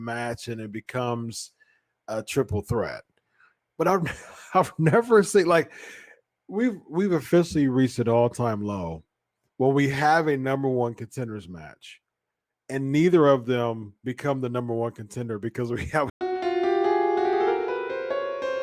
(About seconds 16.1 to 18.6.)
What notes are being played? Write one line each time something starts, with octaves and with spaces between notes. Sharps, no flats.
F#4
F4
G4
G#4
F#4
G4
G#4
A4
A#4
B4
C5
C#5
C5